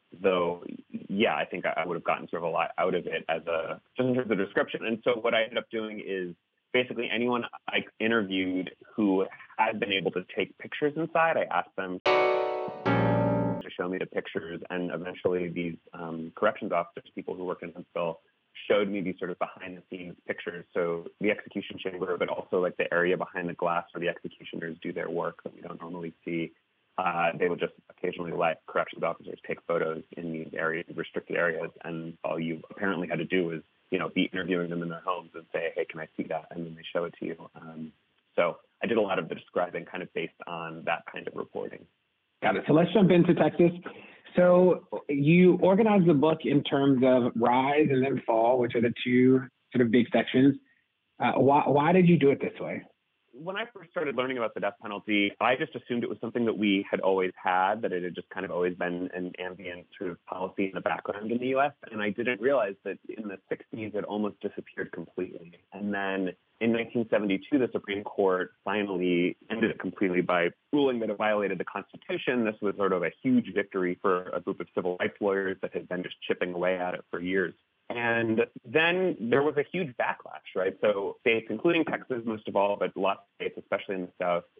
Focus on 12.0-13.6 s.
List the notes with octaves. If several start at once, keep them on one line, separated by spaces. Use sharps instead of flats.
D#4 F#4 A4 B4 C#5 D5
A#1 G3 C#4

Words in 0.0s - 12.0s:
Though, yeah, I think I would have gotten sort of a lot out of it as a just in terms of description. And so what I ended up doing is basically anyone I interviewed who had been able to take pictures inside, I asked them